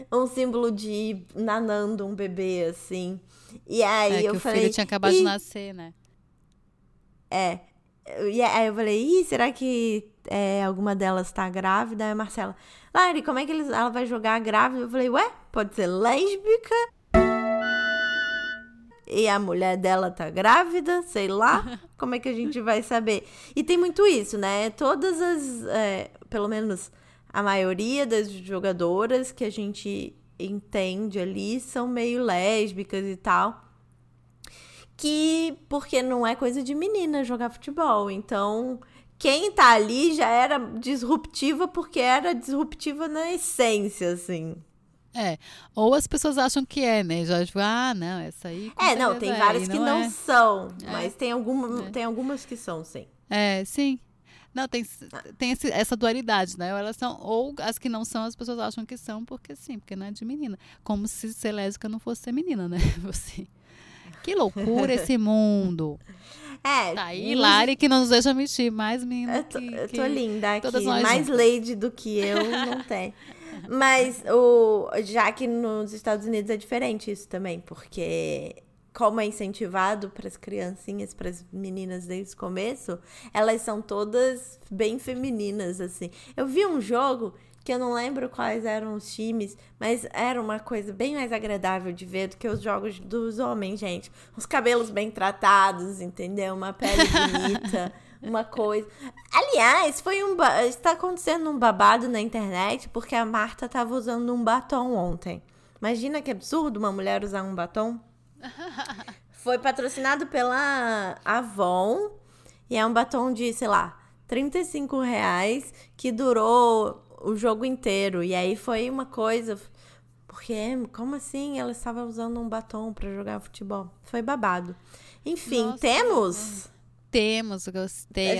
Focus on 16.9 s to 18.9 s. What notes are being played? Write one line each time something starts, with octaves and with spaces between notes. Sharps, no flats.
A#3 F#4 A4 E5 F#5
F#6 A6